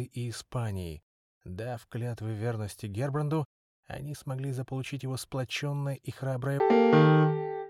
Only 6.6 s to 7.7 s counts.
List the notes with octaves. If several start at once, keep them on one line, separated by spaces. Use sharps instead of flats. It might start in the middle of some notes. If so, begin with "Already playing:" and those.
Already playing: G4 A4
A#3
D#3